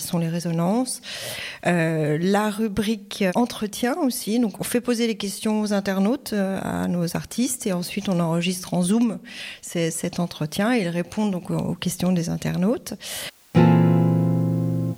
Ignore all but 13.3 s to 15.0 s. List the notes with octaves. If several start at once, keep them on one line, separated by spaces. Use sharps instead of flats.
A#2 E3 C4 F4 G#4 A4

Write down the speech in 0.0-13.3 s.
sont les résonances. Euh, la rubrique entretien aussi, donc on fait poser les questions aux internautes, euh, à nos artistes, et ensuite on enregistre en Zoom cet entretien et ils répondent donc aux questions des internautes.